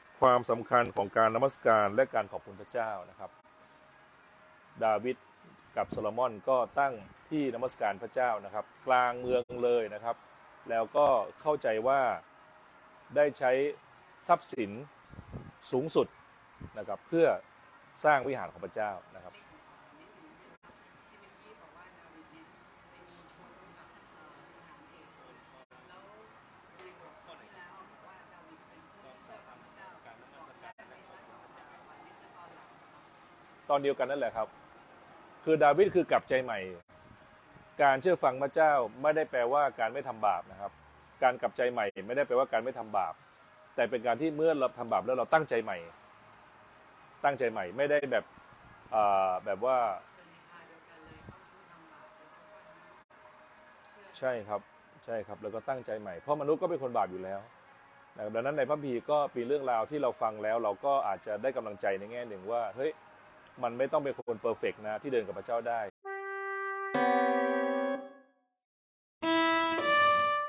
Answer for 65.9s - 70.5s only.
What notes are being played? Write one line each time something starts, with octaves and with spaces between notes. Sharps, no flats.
G4
B3 C4 C#5
E4
D5